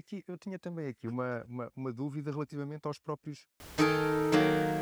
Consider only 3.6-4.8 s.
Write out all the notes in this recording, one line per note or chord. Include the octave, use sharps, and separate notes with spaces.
D#3 D#4 A4 A#4 D#5 G#5
D#3 F#3 A#3